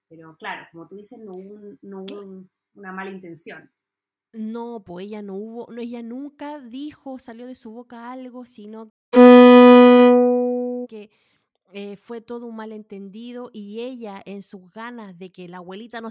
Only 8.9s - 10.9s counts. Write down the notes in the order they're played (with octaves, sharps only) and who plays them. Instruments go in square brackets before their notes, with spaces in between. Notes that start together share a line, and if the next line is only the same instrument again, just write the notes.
[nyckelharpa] B3